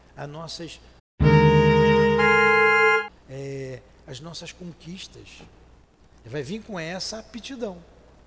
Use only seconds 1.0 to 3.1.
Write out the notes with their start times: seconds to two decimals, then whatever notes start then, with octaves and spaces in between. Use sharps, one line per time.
1.21 D#2 D3 G#3 A#4
2.19 A4 G#5 C6 F6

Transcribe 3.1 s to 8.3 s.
é, as nossas conquistas. Vai vir com essa aptidão.